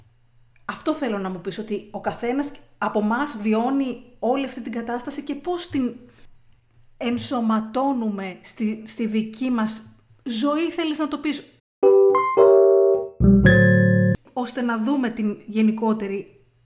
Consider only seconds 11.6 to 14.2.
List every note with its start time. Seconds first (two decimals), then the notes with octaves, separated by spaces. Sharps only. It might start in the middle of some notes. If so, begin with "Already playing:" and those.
11.83 D4 G4 B4
12.15 C6
12.37 G4 A#4 C#5 E5
13.20 B1 F3 G3
13.43 A2 D3 F#3 C5 G#6 A6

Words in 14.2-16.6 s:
ώστε να δούμε την γενικότερη